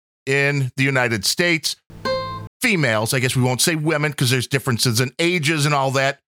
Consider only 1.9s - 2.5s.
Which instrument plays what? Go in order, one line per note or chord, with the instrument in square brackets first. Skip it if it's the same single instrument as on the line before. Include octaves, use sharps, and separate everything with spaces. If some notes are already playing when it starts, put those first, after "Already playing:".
Already playing: [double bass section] G#2 E3 A3
[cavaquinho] C5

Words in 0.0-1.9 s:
in the United States.